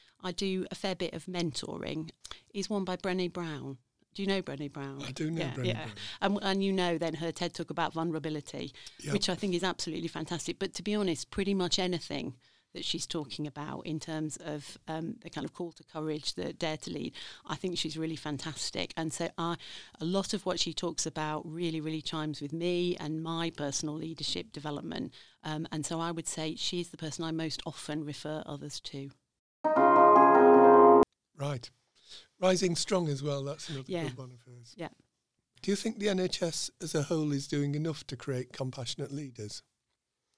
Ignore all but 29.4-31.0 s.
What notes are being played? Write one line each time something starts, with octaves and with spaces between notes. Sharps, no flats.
D#4
C#3 F4
F3 D#4
C#3 G#4
C4 A#4
C#3
C5
F3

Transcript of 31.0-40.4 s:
Right. Rising Strong as well, that's another yeah. good one of hers. Yeah. Do you think the NHS as a whole is doing enough to create compassionate leaders?